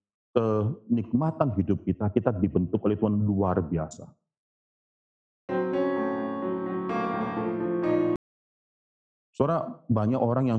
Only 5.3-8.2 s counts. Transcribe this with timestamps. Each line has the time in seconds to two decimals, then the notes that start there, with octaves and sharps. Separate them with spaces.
5.49 F#3 C4
5.72 F#3 C#4
5.96 A2
6.19 A2
6.42 F#3
6.66 F#3
6.89 A2 A#3
7.05 A#3
7.13 A2
7.21 A#3
7.36 F3 A3
7.60 F3
7.82 A#2 D#4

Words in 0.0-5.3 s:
kenikmatan hidup kita, kita dibentuk oleh Tuhan luar biasa.